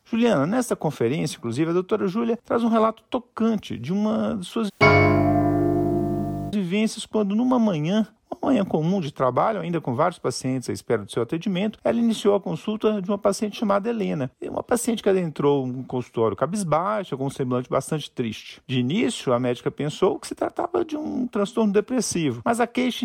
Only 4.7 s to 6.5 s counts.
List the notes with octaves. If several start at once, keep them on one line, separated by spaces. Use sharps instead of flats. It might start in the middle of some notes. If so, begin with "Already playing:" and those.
G1 G#3 E4 F4 C#6 C#7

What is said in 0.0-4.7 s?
Juliana, nesta conferência, inclusive, a doutora Júlia traz um relato tocante de uma de suas